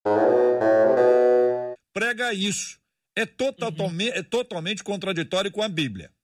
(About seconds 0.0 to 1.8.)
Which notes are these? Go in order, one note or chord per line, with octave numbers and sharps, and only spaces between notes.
G#2
A2
B2
A2
C3
B2